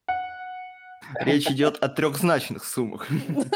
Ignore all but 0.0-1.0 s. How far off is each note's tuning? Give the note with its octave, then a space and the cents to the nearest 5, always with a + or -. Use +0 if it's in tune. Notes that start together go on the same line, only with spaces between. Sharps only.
F#5 -10